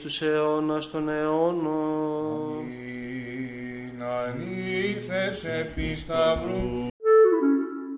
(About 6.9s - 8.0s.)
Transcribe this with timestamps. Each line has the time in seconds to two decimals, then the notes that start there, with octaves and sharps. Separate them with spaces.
7.03 A4
7.25 F#4
7.33 E4
7.41 C#4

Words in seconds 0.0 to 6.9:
τους αιώνας των αιώνων. Αμήν. Ανήλθες επί σταυρού,